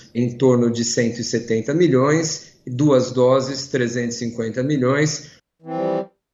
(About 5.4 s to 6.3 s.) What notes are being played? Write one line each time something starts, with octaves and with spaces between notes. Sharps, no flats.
E3 F3 G3 C4